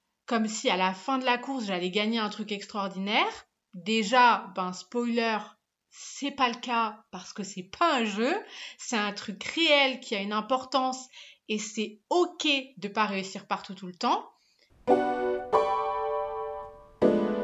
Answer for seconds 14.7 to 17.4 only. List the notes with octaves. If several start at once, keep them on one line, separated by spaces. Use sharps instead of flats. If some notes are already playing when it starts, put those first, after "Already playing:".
B3 D4 F#4 F#5
A4 D5 G5 B5 C#6
F3 G#3 A3 B3 D4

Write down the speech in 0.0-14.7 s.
comme si à la fin de la course j'allais gagner un truc extraordinaire, déjà, ben spoiler, c'est pas le cas parce que c'est pas un jeu, c'est un truc réel qui a une importance et c'est ok de pas réussir partout tout le temps,